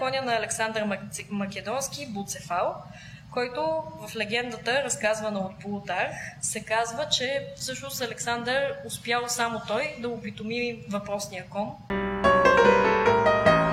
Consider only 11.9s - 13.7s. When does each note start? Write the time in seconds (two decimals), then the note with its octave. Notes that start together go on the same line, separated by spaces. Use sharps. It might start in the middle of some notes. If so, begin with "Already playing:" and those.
Already playing: B1 G3
12.24 B1 C#5
12.45 C5
12.57 A#4
12.65 G3 B4
12.84 A4
13.05 A2 A#4
13.26 D#5
13.45 A1 D#5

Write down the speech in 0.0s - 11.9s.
коня на Александър Македонски Буцефал, който в легендата, разказвана от Полутарх, се казва, че всъщност Александър успял само той да опитоми въпросния кон,